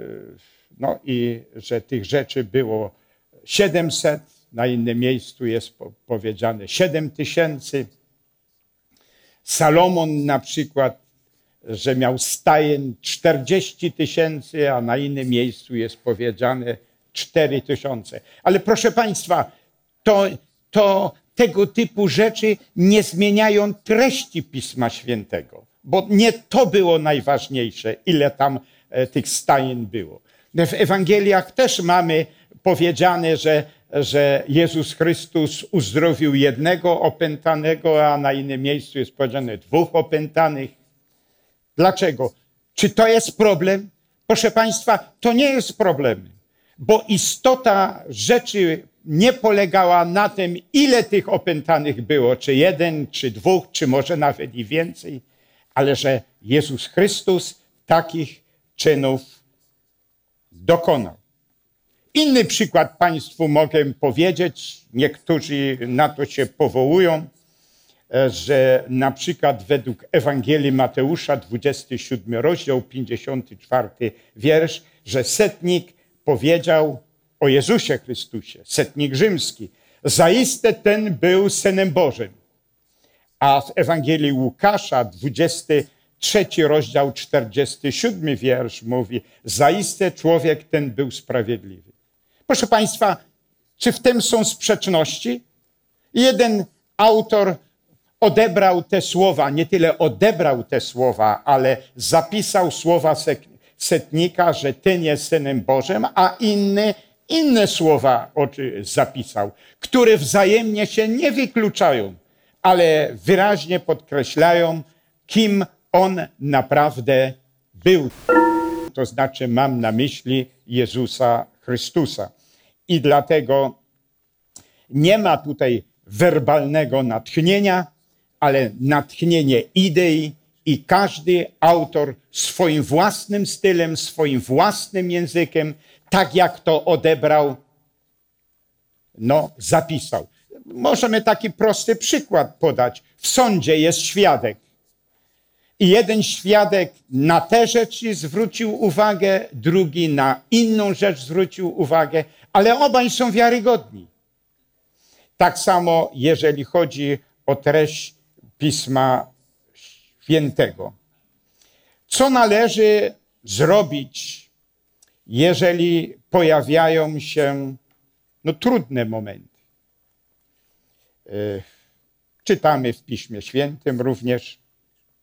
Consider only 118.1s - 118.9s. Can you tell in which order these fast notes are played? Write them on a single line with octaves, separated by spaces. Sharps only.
B4 F4 E4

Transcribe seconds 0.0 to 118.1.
no i że tych rzeczy było 700, na innym miejscu jest powiedziane 7 tysięcy. Salomon na przykład, że miał stajen 40 tysięcy, a na innym miejscu jest powiedziane 4 tysiące. Ale proszę Państwa, to, to tego typu rzeczy nie zmieniają treści Pisma Świętego, bo nie to było najważniejsze, ile tam e, tych stajeń było. W Ewangeliach też mamy powiedziane, że, że Jezus Chrystus uzdrowił jednego opętanego, a na innym miejscu jest powiedziane dwóch opętanych. Dlaczego? Czy to jest problem? Proszę Państwa, to nie jest problem, bo istota rzeczy nie polegała na tym, ile tych opętanych było, czy jeden, czy dwóch, czy może nawet i więcej, ale że Jezus Chrystus takich czynów dokonał. Inny przykład Państwu mogę powiedzieć, niektórzy na to się powołują, e, że na przykład według Ewangelii Mateusza, 27 rozdział, 54 wiersz, że setnik powiedział o Jezusie Chrystusie, setnik rzymski, zaiste ten był Synem Bożym. A w Ewangelii Łukasza, 23 rozdział, 47 wiersz mówi, zaiste człowiek ten był sprawiedliwy. Proszę Państwa, czy w tym są sprzeczności? Jeden autor odebrał te słowa, nie tyle odebrał te słowa, ale zapisał słowa setnika, że ten jest synem Bożym, a inny inne słowa zapisał, które wzajemnie się nie wykluczają, ale wyraźnie podkreślają, kim on naprawdę był.